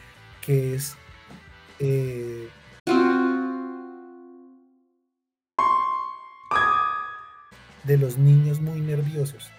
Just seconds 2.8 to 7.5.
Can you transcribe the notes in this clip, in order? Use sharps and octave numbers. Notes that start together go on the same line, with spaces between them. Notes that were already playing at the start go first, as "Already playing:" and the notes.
C4 F4 F#4
C6 C#6
D6 D#6 G#6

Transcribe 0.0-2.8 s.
que es eh,